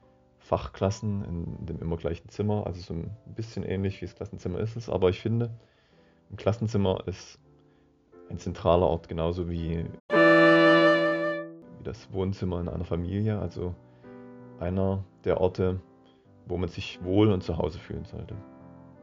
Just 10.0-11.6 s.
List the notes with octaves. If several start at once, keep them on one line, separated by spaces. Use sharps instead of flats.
E3 D5